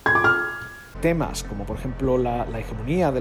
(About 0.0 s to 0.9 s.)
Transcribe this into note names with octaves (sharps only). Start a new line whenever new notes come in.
G#6
D6
F6